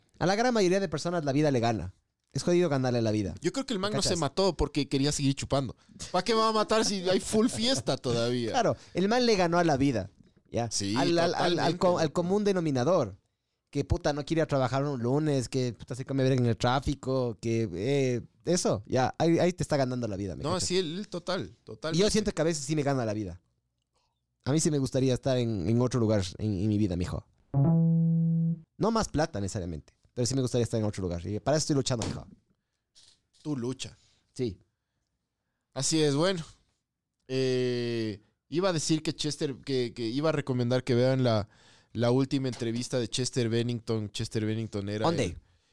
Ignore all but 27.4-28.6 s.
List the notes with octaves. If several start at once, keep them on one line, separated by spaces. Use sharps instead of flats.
C#3
E3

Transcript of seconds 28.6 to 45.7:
No más plata necesariamente, pero sí me gustaría estar en otro lugar. Y para eso estoy luchando, mijo. Tu lucha. Sí. Así es, bueno. Eh, iba a decir que Chester, que, que iba a recomendar que vean la, la última entrevista de Chester Bennington. Chester Bennington era. ¿Dónde? el-